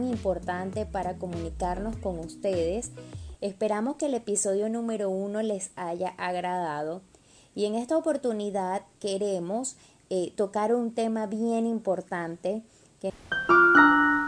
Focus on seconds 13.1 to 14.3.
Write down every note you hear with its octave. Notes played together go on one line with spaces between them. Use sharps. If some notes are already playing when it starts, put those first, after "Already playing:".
G6
F4 D6 F6 F#6
D4 A#5 E6 F#6 A#6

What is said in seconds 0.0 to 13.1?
importante para comunicarnos con ustedes. Esperamos que el episodio número uno les haya agradado y en esta oportunidad queremos eh, tocar un tema bien importante que